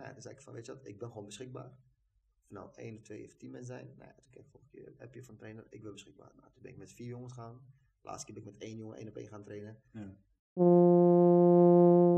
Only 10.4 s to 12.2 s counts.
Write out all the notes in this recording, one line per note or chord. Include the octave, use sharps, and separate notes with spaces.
F3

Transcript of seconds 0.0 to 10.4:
Nou, dan zei ik van, weet je wat, ik ben gewoon beschikbaar. Nou één of twee of tien mensen zijn. Nou ja, toen kreeg ik vorige keer heb je van trainer, ik ben beschikbaar. Nou, toen ben ik met vier jongens gaan. Laatste keer ben ik met één jongen één op één gaan trainen. Ja.